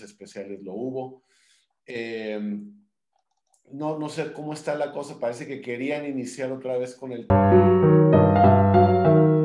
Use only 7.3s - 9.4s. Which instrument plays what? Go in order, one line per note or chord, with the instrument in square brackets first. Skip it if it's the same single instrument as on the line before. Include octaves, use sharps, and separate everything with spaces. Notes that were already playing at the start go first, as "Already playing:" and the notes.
Already playing: [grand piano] G2 C#5
F#3
D#3
G2 D#5
F5
G2 E5
F#3 F5
D#3 E5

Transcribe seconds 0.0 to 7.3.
especiales, lo hubo. Eh, no, no sé cómo está la cosa, parece que querían iniciar otra vez con el